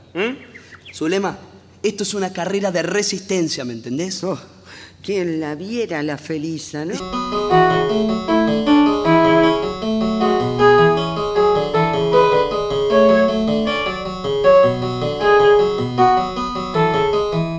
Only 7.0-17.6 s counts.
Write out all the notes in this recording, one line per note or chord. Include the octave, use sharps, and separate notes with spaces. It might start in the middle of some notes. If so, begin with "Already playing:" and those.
Already playing: F#3
B3
G#3
E3 F#4
C#3
A3
F#3
A3 E4
D3
C#4 D4
G#3
E3 E4
C#3
C#4
F#3
A3
F#3
G#3 F#4
B2
B3 G#4
E3
C#4
G#3
F#3 G#4
D3
E3 A4
C#3
G#3 B4
D3
G#3
C#3
A3 C#5
F#3
A3
D3
C#4 D5
F#3
F#3
C#3
F#3 C#5
B2
F#3
D3
G#3 G#4
C#3
F#3
B2
B3 F#4
F#3
B3
F#3
E3 A4
C#3
G#3
E3